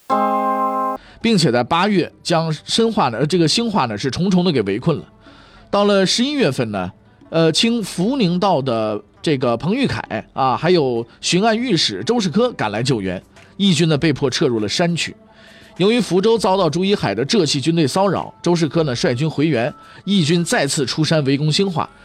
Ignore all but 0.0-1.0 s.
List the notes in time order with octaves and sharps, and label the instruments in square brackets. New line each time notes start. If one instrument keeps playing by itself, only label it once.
[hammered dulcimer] G#3 C4